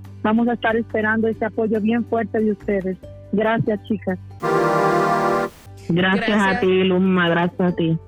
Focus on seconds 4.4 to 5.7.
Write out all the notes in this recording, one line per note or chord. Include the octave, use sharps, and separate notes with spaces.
D#3 E3 G3 A#3 F4 G4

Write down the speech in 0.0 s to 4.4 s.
vamos a estar esperando ese apoyo bien fuerte de ustedes. Gracias, chicas.